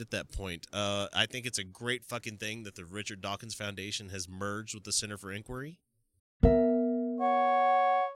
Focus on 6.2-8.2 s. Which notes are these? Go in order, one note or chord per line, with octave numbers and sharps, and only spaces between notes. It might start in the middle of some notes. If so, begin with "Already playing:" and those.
B3 A#4 E5
C#5 F#5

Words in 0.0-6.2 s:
at that point. Uh, I think it's a great fucking thing that the Richard Dawkins Foundation has merged with the Center for Inquiry.